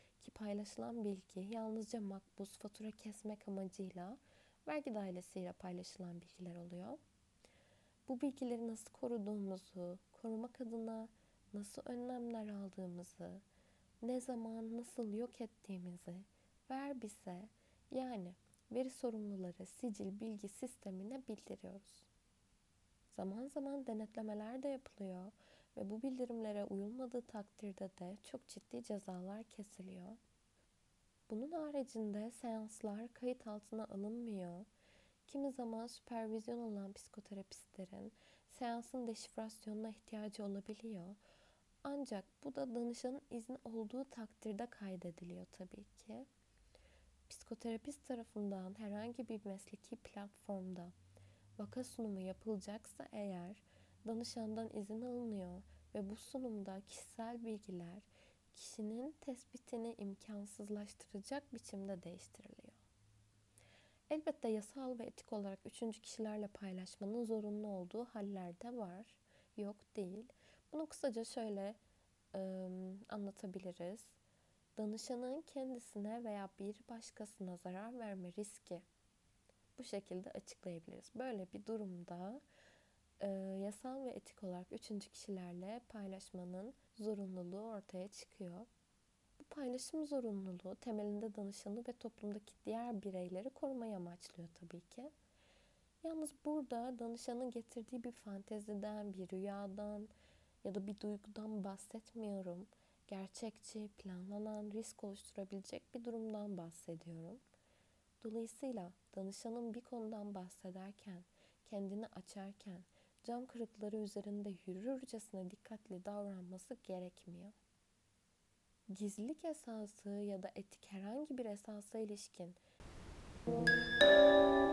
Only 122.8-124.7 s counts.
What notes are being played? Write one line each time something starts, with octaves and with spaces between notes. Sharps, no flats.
E3 A#3
G#6 A6
C#4 E4 G4 D5